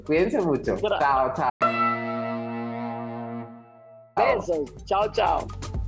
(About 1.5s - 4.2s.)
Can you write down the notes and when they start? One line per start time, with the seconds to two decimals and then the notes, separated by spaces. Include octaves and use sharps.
1.62 A#2 E5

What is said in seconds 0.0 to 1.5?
Cuídense mucho. Gra- Chao, chao.